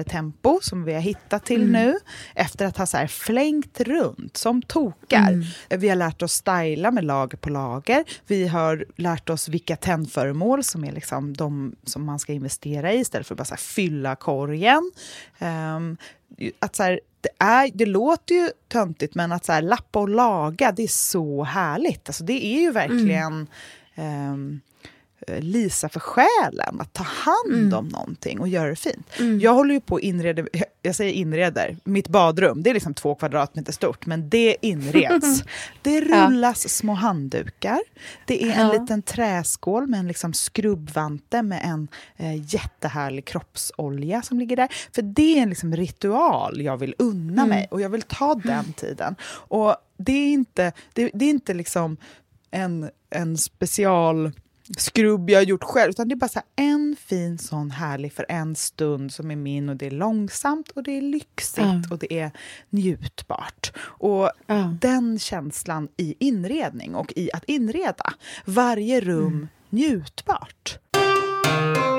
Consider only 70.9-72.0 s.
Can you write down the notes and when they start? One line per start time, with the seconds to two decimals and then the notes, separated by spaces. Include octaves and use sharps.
70.94 G4
71.16 G4
71.44 D#3
71.75 C4